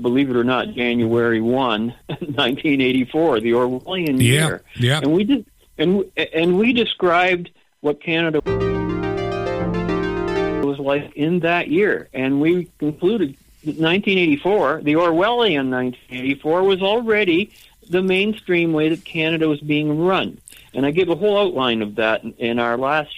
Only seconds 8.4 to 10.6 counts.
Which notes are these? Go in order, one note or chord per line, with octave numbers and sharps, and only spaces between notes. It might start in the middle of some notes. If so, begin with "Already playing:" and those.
A#1 A2 F3 D#4 G4
D#4 G4
D#4
F4
D#4 G4
D5 F5
D#5 G5
A4 C5
A1 A2 F3
F4 A4
D#4 G4
D#4
F4
A4
D#4 G4